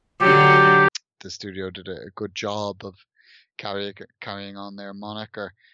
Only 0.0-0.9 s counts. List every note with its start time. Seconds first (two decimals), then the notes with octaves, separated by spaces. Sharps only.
0.21 D3 F#3 G4